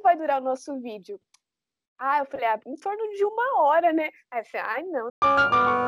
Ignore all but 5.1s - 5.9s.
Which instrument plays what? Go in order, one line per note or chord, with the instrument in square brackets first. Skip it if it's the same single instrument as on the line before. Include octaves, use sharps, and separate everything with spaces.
[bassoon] C#4 [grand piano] D6
[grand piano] F6
[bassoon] B3 [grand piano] D6
[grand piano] C#6